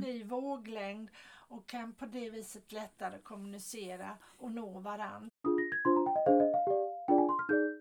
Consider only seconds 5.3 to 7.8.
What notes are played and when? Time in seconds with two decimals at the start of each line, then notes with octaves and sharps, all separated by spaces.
5.44 D4 F4 G#4 D#6
5.58 A#6
5.72 G#6
5.85 D4 F4 C5 C6
5.96 A#5
6.06 G5
6.16 D#5
6.26 D4 G#4 C5 F5
6.40 D#5
6.54 F5
6.67 G4 D5
7.08 D4 F4 G#4 D5 G5
7.18 G#5
7.29 C6
7.39 F6
7.49 D#4 G#4 D5 G6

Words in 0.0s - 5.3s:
ny våglängd och kan på det viset lättare kommunicera och nå varandra.